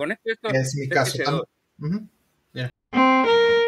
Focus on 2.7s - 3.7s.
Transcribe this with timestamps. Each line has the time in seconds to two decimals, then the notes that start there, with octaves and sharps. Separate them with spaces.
2.94 C4
3.26 A#4